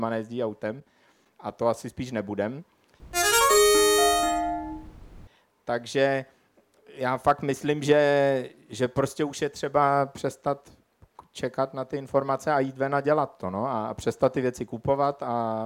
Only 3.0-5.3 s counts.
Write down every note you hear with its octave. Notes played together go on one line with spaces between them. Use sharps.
F4
G#4
A#4
C#5
G#4 D#5
D#4
F5
D#4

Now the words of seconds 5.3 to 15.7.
Takže já fakt myslím, že, že prostě už je třeba přestat čekat na ty informace a jít ven a dělat to, no, a přestat ty věci kupovat a,